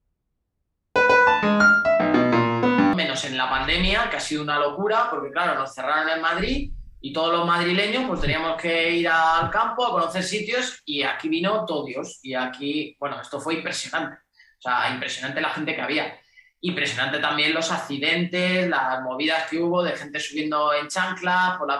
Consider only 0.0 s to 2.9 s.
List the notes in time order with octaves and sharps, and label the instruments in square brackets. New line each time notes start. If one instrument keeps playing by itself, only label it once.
[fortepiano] B4
B4
A5
G#3
F6
E5
B1
B2
A#2
B3
G2